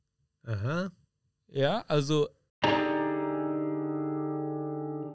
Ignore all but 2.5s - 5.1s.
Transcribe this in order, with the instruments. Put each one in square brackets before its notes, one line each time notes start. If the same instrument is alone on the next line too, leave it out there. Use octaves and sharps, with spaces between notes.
[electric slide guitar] D3 D#4 G4 G#4 D5 A#5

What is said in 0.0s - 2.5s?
Aha. Ja, also